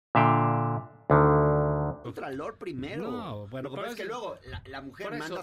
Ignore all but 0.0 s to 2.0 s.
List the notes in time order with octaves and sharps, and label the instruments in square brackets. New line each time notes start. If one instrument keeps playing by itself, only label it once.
[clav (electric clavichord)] A#2 D3 E5 F5 G5
D2 D3 D#3